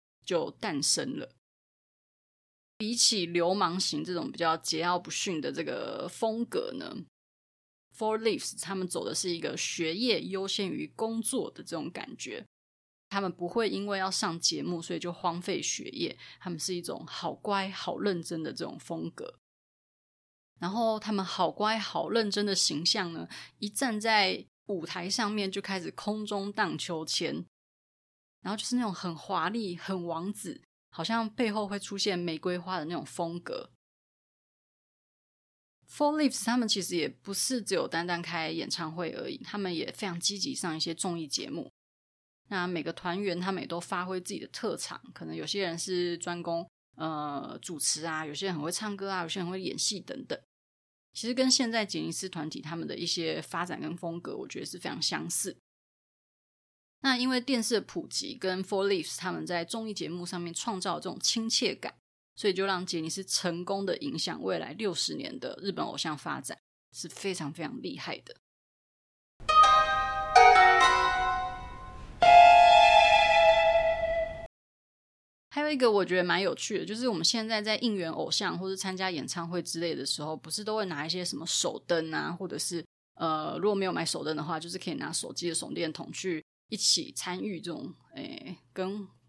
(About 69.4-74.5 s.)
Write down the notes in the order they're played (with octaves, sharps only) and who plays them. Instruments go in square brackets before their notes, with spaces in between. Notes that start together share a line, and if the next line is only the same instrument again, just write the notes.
[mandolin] D#5
C5 D#5 G5
G#4 A#4 F#5 G5
F#4 F5 E6
C5 F#5 B5
[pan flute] E5 [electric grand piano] F5 [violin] G#5 A5